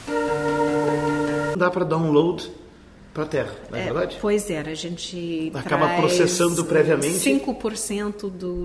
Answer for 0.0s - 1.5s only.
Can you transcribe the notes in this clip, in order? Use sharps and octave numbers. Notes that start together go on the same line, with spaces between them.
D4 A#4
D3
D4
D3
A4
D3 A#4
D4
D3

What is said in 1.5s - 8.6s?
dá para download para a Terra, não é, É, verdade? Pois é, a gente Acaba processando previamente. 5% do,